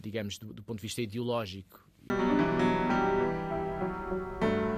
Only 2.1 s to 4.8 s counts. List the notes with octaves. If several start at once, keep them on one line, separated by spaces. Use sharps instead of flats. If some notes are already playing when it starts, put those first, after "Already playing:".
Already playing: B2 G3
F#3
D4
E3
B2 F#3
G3 G4
E3
E4
F#3
F#3
G2 A3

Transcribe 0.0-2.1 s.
digamos, do, do ponto de vista ideológico